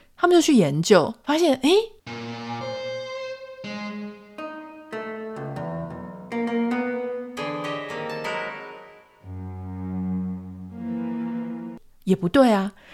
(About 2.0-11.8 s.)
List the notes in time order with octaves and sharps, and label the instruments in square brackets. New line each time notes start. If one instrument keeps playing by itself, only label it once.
[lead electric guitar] A#2
C5
G#3
[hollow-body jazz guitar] D#4
A3
C#2
E2
B1
A#3
A#3
B3
[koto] D3 E3 G#4 C5 G5
G4 C5 C#5 D#5 E5
D#3 A#3 C4
A5
F#3 G#3 D#4 E4 F#4 A#4
[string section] F#2
E3 F3 A#3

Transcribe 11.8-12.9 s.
也不对啊，